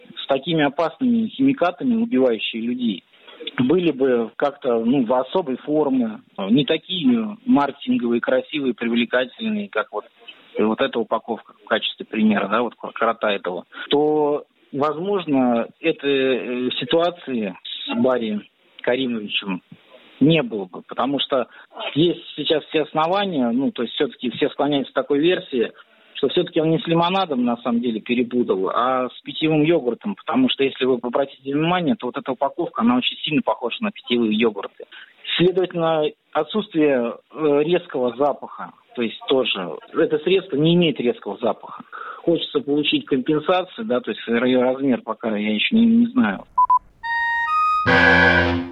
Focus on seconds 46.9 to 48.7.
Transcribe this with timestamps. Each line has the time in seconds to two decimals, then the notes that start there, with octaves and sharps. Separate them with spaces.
47.04 A#5
47.47 D#6
47.87 F2 B4 C#5 G5